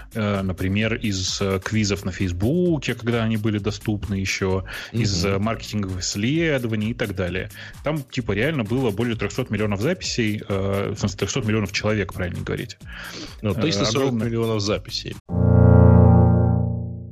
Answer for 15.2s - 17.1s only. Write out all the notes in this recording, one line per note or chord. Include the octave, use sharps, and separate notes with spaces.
F2 A#2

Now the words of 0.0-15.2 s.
э, например, из э, квизов на Фейсбуке, когда они были доступны еще, угу. из э, маркетинговых исследований и так далее. Там, типа, реально было более 300 миллионов записей, э, в смысле, 300 миллионов человек, правильно говорить. Ну, 340 э, огромная... миллионов записей.